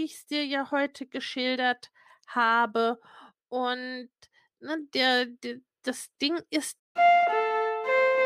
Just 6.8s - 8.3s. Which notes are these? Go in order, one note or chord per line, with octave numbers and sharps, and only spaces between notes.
F5
A4
C5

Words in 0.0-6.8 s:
ich es dir ja heute geschildert habe. Und ne, der, der, das Ding ist